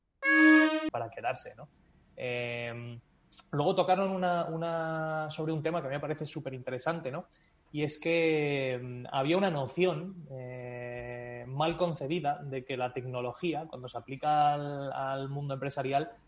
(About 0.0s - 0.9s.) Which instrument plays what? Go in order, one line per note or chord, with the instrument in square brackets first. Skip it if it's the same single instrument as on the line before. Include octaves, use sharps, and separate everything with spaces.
[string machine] D#4 [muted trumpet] C#5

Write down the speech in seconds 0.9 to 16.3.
para quedarse, ¿no? Eh, luego tocaron una, una, sobre un tema que a mí me parece súper interesante, ¿no? Y es que mm, había una noción mal concebida de que la tecnología, cuando se aplica al, mundo empresarial,